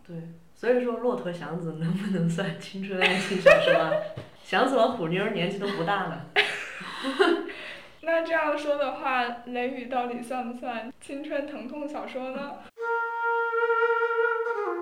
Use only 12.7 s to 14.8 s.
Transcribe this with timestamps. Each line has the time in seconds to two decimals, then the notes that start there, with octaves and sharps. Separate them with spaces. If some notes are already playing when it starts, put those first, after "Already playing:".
12.78 A#4
14.45 A#4
14.54 G#4
14.66 F4